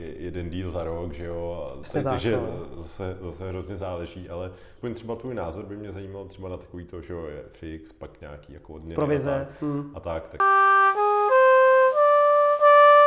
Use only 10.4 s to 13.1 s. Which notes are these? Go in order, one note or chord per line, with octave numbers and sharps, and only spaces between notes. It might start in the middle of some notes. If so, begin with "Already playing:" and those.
Already playing: G4
G#4
C5
D5
D5